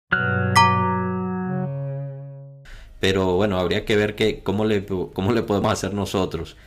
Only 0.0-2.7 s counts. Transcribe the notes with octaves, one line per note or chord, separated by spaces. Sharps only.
G2 B2 F#3 F6 F#6
A#5 D6 B6
C#3